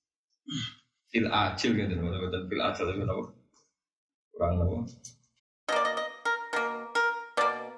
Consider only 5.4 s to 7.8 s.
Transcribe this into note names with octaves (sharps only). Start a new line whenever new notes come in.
B2 A#3 D5 D#5
D#5
D#5
A#4
B2 A#3 A#4
A#4
B2 A#3 D5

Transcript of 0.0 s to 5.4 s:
Fil ajil gitu, bukan fil ajal itu? Kurang apa?